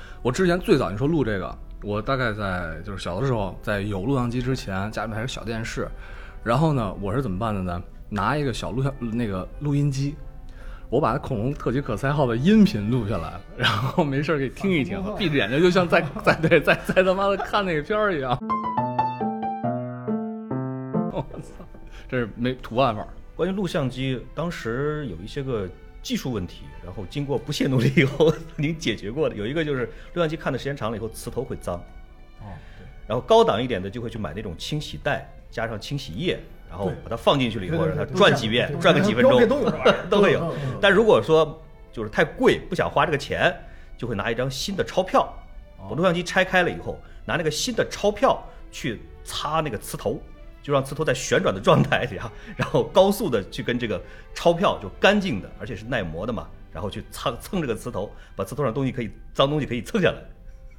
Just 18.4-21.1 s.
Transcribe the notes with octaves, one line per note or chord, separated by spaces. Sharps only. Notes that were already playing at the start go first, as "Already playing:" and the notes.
Already playing: A3
C6
B5
B2 A5
A5
A3 G5
G5
B2 F5
A3
C3
F3 A3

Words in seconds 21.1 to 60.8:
我操，这是没土办法。关于录像机，当时有一些个技术问题，然后经过不懈努力以后， 曾经解决过的。有一个就是录像机看的时间长了以后，磁头会脏。哦，对。然后高档一点的就会去买那种清洗袋，加上清洗液，然后把它放进去了以后，让它转几遍，转个几分钟 都有都会有。但如果说就是太贵，不想花这个钱，就会拿一张新的钞票，把录像机拆开了以后，拿那个新的钞票去擦那个磁头。就让磁头在旋转的状态下， 然后高速的去跟这个钞票就干净的，而且是耐磨的嘛，然后去蹭蹭这个磁头，把磁头上东西可以脏东西可以蹭下来。